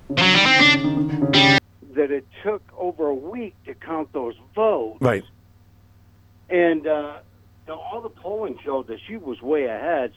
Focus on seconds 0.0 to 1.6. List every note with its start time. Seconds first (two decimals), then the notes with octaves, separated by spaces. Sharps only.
0.10 C#3
0.18 F3
0.22 D3 F#3
0.34 D#3 G3
0.46 C4
0.59 C#3 D4
0.84 D#3
0.97 D#3
1.09 D3
1.22 C#3
1.34 C#3 G3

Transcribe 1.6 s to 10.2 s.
that it took over a week to count those votes. Right. And uh, all the polling showed that she was way ahead.